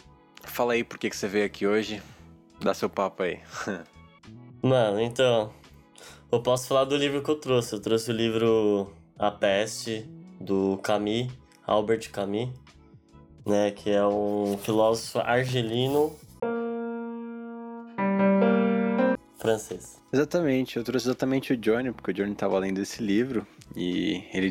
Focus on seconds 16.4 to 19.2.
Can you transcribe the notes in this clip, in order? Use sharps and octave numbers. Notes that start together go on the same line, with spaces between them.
A#3
G3
G3
A#3
C4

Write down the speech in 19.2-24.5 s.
francês. Exatamente, eu trouxe exatamente o Johnny, porque o Johnny estava lendo esse livro e ele